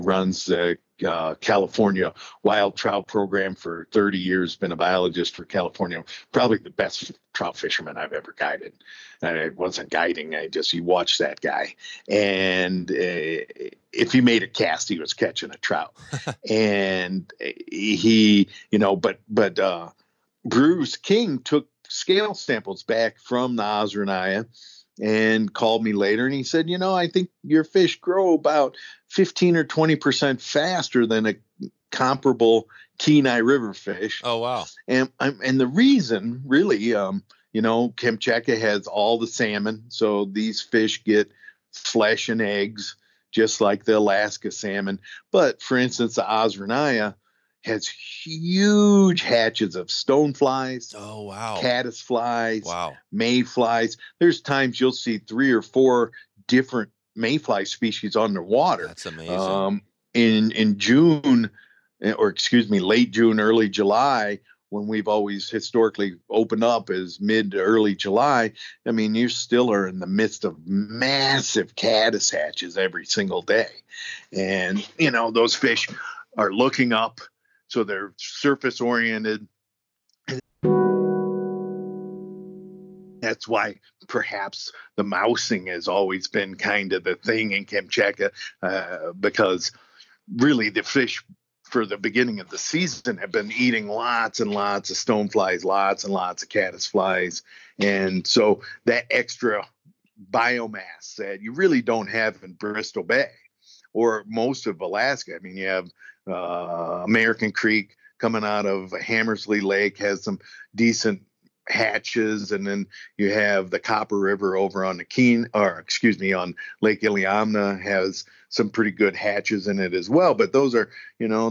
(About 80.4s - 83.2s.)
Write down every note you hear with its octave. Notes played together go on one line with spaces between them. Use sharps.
D#3 G3 G#3 B3 F#4 B4